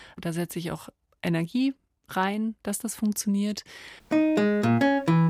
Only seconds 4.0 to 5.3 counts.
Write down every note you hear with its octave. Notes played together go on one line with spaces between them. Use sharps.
D#4
G#3
A#2
C#4
E3